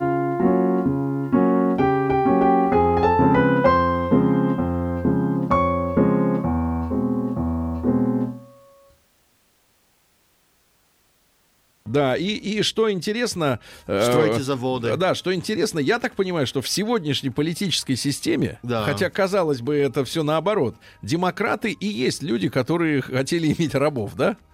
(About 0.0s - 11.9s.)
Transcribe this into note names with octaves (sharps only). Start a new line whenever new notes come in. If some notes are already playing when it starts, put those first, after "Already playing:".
Already playing: C#3 F4 F5
F#3 A#3 C#4
C#3
F#3 A#3 C#4
C#3 G4 G5
G4 G5
F#3 A#3 C#4
G4 G5
F2 G#4 G#5
G#5
A4 A5
C#3 F3 G#3 C4
B4 B5
F2 C5 C6
C#3 F3 G#3 C4
F2
C#3 F3 G#3 C4
F2 C#5 C#6
C#3 F3 G#3 C4
E2
B2 G#3 C4
E2
B2 G#3 C4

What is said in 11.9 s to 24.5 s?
Да, и, и что интересно... э, Стройте заводы. Да, что интересно, я так понимаю, что в сегодняшней политической системе, Да. хотя, казалось бы, это все наоборот, демократы и есть люди, которые хотели иметь рабов, да?